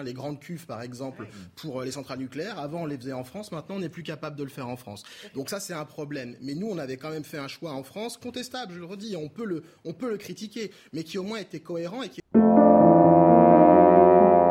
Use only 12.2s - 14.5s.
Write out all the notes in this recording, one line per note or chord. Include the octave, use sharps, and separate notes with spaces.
F2 A3
D4
E3
E3
A#3
D#4
F#3
F#3
G#3